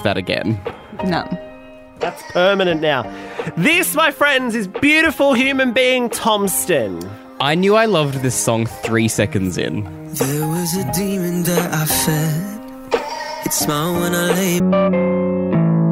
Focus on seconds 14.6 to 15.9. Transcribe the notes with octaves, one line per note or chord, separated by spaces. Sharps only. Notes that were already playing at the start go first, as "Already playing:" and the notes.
Already playing: F#2 F#3
D5
C5
A2 E3